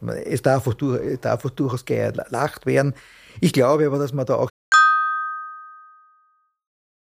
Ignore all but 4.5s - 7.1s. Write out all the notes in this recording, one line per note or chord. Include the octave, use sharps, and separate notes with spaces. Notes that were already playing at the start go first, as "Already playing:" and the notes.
D#6 G6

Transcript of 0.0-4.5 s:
es darf auch, durch, darf auch durchaus gelacht werden. Ich glaube aber, dass man da auch